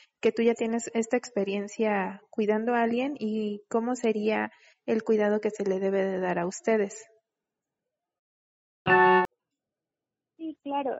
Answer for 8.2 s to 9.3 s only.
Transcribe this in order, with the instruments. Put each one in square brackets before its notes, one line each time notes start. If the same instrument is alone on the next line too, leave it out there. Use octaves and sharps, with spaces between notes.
[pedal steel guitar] F#3 A5 [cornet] F#4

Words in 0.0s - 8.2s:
que tú ya tienes esta experiencia cuidando a alguien y cómo sería el cuidado que se le debe de dar a ustedes.